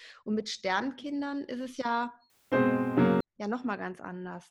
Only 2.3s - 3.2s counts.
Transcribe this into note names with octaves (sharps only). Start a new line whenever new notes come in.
B2 G#3 C4 C5
C#3 F#3 A#3